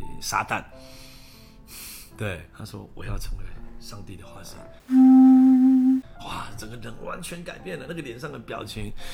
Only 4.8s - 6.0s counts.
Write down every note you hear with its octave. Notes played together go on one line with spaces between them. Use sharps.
C4